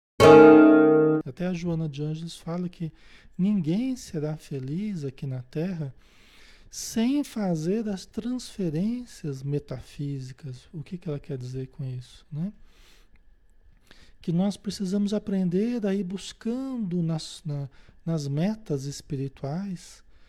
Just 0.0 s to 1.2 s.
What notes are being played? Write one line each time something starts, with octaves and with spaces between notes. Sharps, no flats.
D#3 A3 C#4